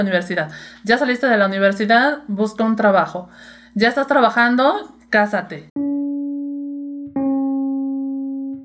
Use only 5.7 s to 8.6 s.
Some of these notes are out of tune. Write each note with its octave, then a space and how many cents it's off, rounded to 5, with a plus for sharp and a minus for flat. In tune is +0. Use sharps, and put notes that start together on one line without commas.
C#4 +40
C#4 -40